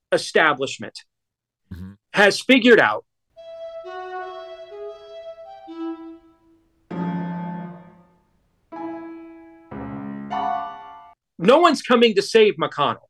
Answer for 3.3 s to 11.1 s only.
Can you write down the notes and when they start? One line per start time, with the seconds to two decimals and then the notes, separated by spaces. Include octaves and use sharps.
3.37 E5
3.84 F#4
4.20 E5
4.70 G#4
4.87 E5
5.45 G5
5.67 E4
6.90 G#1 F3 C#4
8.72 E4 G#5
9.71 C#2
10.30 F5 F#5 A5 B5 C#6 D6